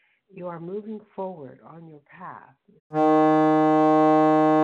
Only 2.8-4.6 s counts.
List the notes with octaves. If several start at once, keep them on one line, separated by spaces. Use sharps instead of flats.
D#3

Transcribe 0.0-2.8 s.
You are moving forward on your path